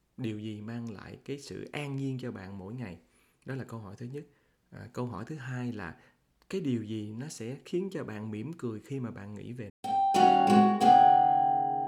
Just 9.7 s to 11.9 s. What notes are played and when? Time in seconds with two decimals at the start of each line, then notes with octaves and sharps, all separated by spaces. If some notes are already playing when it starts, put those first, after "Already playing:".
9.84 G5
10.14 D#2 G3 C#4 F#4 F5
10.47 G#3 F#4
10.80 D#2 C#3 G#4 F#5 G5